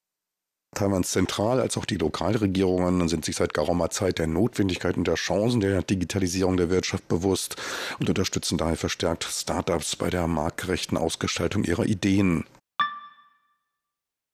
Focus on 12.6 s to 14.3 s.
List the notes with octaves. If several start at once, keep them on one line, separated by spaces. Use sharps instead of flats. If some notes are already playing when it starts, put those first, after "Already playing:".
D6 A6